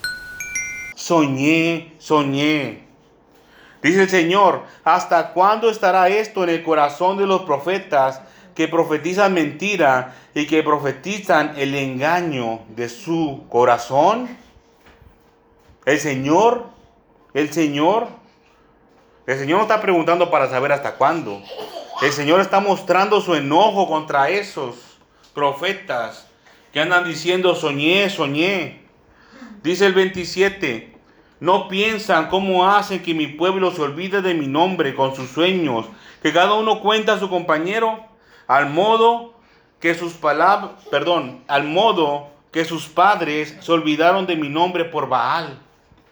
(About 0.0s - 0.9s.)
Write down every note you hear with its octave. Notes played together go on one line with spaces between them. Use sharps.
F#6
D7
C7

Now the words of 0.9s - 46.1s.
soñé, soñé. Dice el Señor, ¿hasta cuándo estará esto en el corazón de los profetas que profetizan mentira y que profetizan el engaño de su corazón? El Señor, el Señor, el Señor no está preguntando para saber hasta cuándo. El Señor está mostrando su enojo contra esos profetas que andan diciendo soñé, soñé. Dice el 27, no piensan cómo hacen que mi pueblo se olvide de mi nombre con sus sueños, que cada uno cuenta a su compañero, al modo que sus palabras, perdón, al modo que sus padres se olvidaron de mi nombre por Baal.